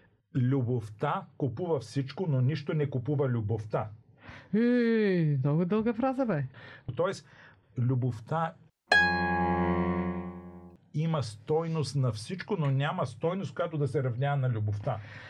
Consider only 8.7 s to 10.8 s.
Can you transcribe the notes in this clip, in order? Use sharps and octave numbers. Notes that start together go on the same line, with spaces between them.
F2 F#3 G#5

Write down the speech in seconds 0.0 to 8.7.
любовта купува всичко, но нищо не купува любовта. Ей, много дълга фраза, бе. Тоест, любовта